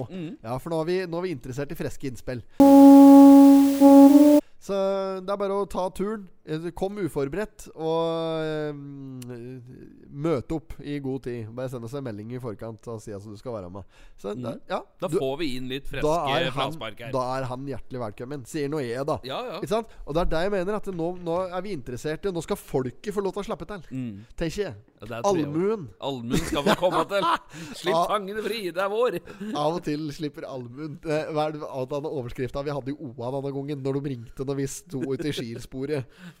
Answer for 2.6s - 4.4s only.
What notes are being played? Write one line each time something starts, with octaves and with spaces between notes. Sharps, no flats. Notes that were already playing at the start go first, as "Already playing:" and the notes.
Already playing: C#4
C#4
D4